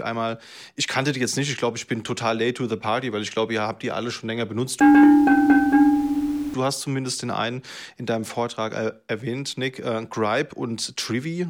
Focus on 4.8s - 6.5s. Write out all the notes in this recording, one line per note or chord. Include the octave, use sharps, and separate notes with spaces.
D4
D4
E4
C#4
C#4
D4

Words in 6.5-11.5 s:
Du hast zumindest den einen in deinem Vortrag er erwähnt, Nick, äh, Gripe und Trivi.